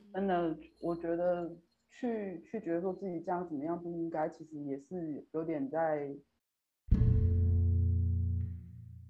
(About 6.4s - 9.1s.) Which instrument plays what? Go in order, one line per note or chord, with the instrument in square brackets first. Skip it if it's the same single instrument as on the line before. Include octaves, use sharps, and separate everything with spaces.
[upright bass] F2 A#2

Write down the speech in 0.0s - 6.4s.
真的，我觉得去去觉得说自己这样怎么样不应该，其实也是有点在